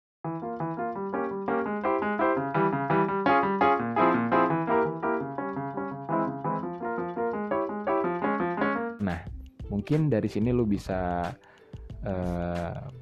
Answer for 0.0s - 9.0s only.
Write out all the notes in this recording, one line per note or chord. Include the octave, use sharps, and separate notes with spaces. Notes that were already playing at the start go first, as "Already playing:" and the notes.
E3
A#3 F4
E3
A#3 F4
G3
A#3 C#4 G4
G3
A#3 C#4 G4
G#3
E4 G4 C5
G#3
E4 G4 C5
C#3
E3 G3
C#3
E3 G3
G3
C#4 F4 G#4
G3
C#4 F4 G#4
A#2
F3 C4 E4 G#4
A#2
F3 C4 E4 G#4
E3
A#3 E4 G4 A#4
E3
A#3 E4 G4 A#4
C#3
G3 C#4
C#3
G3 C#4
C#3
E3 G#3 C4 E4
C#3
E3 G#3 C4 E4
F3
A#3 F4 A#4
F3
A#3 F4 A#4
G#3
E4 G4 C#5
G#3
E4 G4 C#5
F3
G#3 C#4
F3
G#3 C#4
A#3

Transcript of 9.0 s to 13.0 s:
Nah mungkin dari sini lu bisa uh,